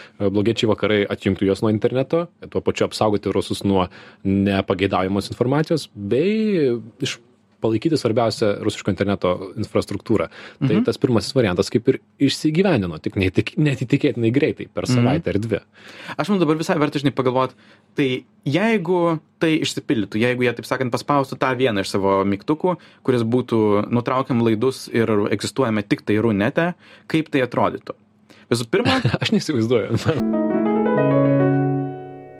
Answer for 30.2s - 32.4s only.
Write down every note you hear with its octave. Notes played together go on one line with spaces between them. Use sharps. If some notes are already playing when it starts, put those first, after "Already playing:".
Already playing: A3 E4 F#4
D#4
F#4
A3 E4
G#4
A4
B4
C#3 D#5
C#5
C#5
F#4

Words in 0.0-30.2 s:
blogiečiai vakarai atjungtų juos nuo interneto, tuo pačiu apsaugoti rusus nuo nepageidaujamos informacijos, bei iš palaikyti svarbiausią rusiško interneto infrastruktūrą. Tai mhm. tas pirmasis variantas kaip ir išsigyvenino, tik netik, netikėtinai greitai, per Mhm. savaitę ar dvi. Aš manau dabar visai verta, žinai, pagalvoti, tai jeigu tai išsipildytų, jeigu jie, taip sakant, paspaustų tą vieną iš savo mygtukų, kuris būtų nutraukiam laidus ir egzistuojame tik tai runete, kaip tai atrodytų. Visų pirma, Aš neįsivaizduoju,